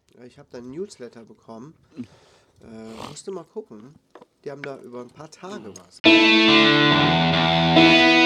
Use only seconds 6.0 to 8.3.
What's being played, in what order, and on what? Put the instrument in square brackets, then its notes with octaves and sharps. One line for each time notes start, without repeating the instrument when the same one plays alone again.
[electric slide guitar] A3 [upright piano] E4
[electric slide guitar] D3
E2
E2
[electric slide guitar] B3 [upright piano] E4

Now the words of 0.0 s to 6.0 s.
Ich habe da einen Newsletter bekommen. Äh, musste mal gucken. Die haben da über ein paar Tage was.